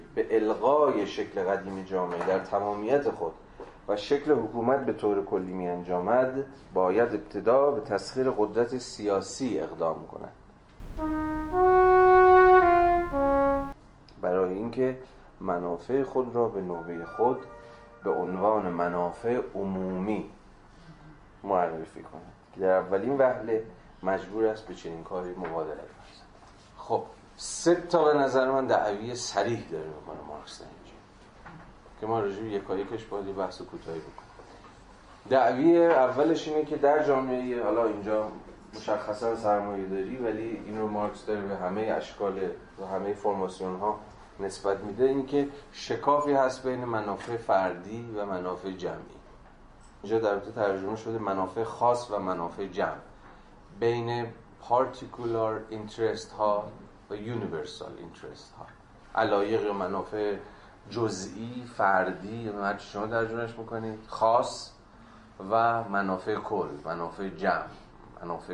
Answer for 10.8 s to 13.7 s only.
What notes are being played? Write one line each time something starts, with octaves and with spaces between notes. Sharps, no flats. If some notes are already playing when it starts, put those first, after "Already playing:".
D#4
F#4
F4
C#4